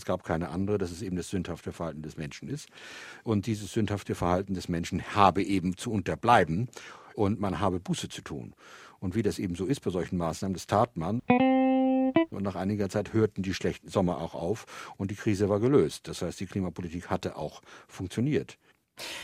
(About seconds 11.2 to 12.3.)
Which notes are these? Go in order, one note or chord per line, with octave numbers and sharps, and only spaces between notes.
B3
C4
E4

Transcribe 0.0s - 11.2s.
Es gab keine andere, dass es eben das sündhafte Verhalten des Menschen ist. Und dieses sündhafte Verhalten des Menschen habe eben zu unterbleiben und man habe Buße zu tun. Und wie das eben so ist bei solchen Maßnahmen, das tat man.